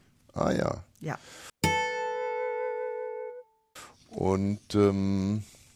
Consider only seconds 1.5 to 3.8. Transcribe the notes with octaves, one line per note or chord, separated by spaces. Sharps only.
A4 B4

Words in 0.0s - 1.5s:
Ah ja. Ja.